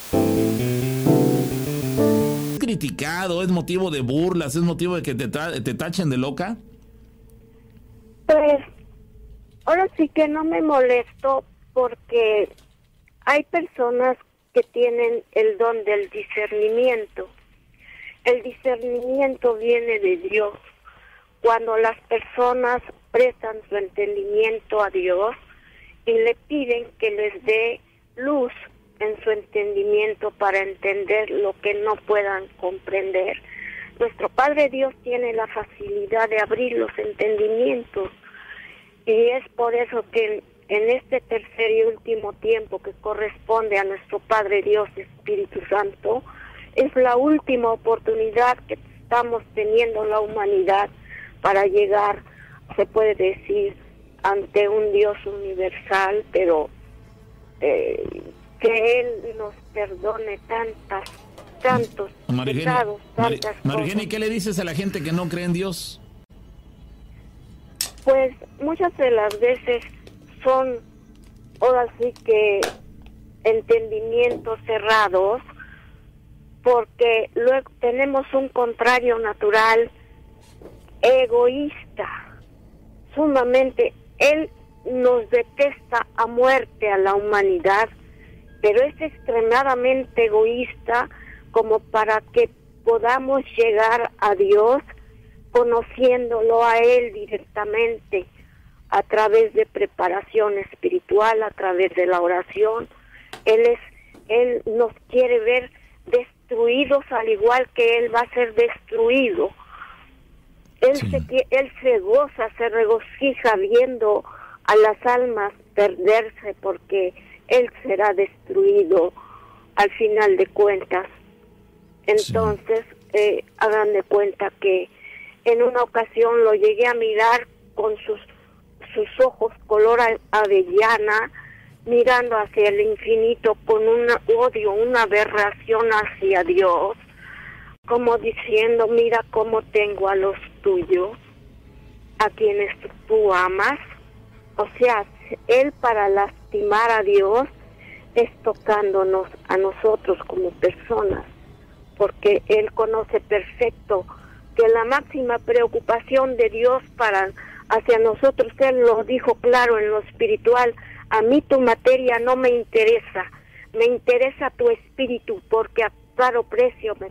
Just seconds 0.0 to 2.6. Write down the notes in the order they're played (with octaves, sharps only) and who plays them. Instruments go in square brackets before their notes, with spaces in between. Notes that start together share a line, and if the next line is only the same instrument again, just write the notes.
[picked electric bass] G2 [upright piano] E3 A3 C4 G4
[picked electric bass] A2
B2
C3
[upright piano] D3 F#3 B3 E4
[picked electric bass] C3
D3
C3
[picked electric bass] A2 [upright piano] A3 D4 A4 D5
[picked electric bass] D3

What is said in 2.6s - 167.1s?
criticado, es motivo de burlas, es motivo de que te, te tachen de loca? Pues ahora sí que no me molesto porque hay personas que tienen el don del discernimiento. El discernimiento viene de Dios. Cuando las personas prestan su entendimiento a Dios y le piden que les dé luz en su entendimiento para entender lo que no puedan comprender. Nuestro Padre Dios tiene la facilidad de abrir los entendimientos y es por eso que en este tercer y último tiempo que corresponde a nuestro Padre Dios Espíritu Santo, es la última oportunidad que estamos teniendo la humanidad para llegar, se puede decir, ante un Dios universal, pero eh, que Él nos perdone tantas, tantos pecados, tantas cosas. ¿qué le dices a la gente que no cree en Dios? Pues muchas de las veces son ahora sí que entendimientos cerrados porque luego tenemos un contrario natural egoísta sumamente él nos detesta a muerte a la humanidad pero es extremadamente egoísta como para que podamos llegar a Dios conociéndolo a él directamente a través de preparación espiritual, a través de la oración. Él es él nos quiere ver destruidos al igual que él va a ser destruido. Él se él se goza, se regocija viendo a las almas perderse porque él será destruido al final de cuentas. Entonces, eh, hagan de cuenta que en una ocasión lo llegué a mirar con sus sus ojos color avellana, mirando hacia el infinito con un odio, una aberración hacia Dios, como diciendo, mira cómo tengo a los tuyos, a quienes tú amas. O sea, Él para lastimar a Dios es tocándonos a nosotros como personas, porque Él conoce perfecto que la máxima preocupación de Dios para hacia nosotros. Él lo dijo claro en lo espiritual. A mí tu materia no me interesa, me interesa tu espíritu porque a caro precio me